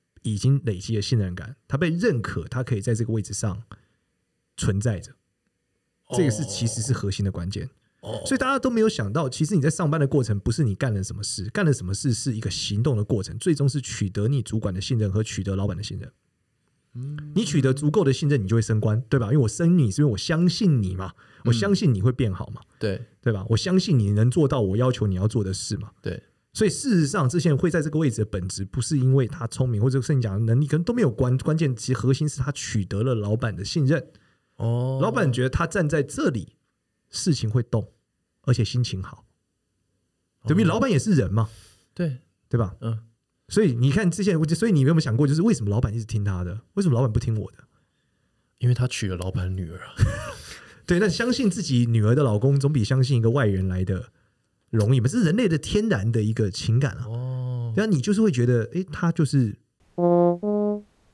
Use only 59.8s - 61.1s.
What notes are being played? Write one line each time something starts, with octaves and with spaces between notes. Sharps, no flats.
F3
G#3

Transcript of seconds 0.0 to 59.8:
已经累积了信任感，他被认可，他可以在这个位置上存在着。这个是其实是核心的关键。所以大家都没有想到，其实你在上班的过程不是你干了什么事，干了什么事是一个行动的过程，最终是取得你主管的信任和取得老板的信任。你取得足够的信任，你就会升官，对吧？因为我升你是因为我相信你嘛，我相信你会变好嘛，对对吧？我相信你能做到我要求你要做的事嘛，对。所以事实上，这些人会在这个位置的本质，不是因为他聪明或者甚至讲的能力，可能都没有关关键，其实核心是他取得了老板的信任。哦，老板觉得他站在这里，事情会动。而且心情好，对不对？老板也是人嘛，对对吧？嗯，所以你看这些，所以你有没有想过，就是为什么老板一直听他的？为什么老板不听我的？因为他娶了老板女儿啊。对，那相信自己女儿的老公，总比相信一个外人来的容易嘛？这是人类的天然的一个情感啊。哦，那你就是会觉得，哎，他就是